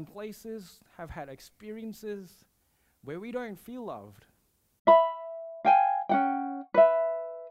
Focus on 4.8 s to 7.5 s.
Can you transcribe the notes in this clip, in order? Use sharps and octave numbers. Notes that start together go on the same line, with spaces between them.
E5 B5
F5 G5 G#5
C#4 F#5 G5
B4 E5